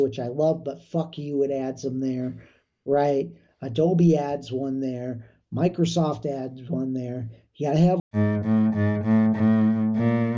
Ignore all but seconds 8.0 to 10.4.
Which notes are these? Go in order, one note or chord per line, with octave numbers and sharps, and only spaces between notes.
G#2
A2
G#2
A2
A2
A#2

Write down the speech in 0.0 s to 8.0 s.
which I love but fuck you it adds them there, right? Adobe adds one there. Microsoft adds one there. You got to have